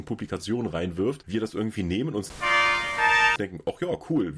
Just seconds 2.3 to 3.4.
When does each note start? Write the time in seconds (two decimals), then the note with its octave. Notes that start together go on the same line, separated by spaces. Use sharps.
2.43 D#4 F4 D5 C6
2.98 D#4 A#4 A5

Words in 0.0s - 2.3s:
Publikationen reinwirft, wir das irgendwie nehmen und uns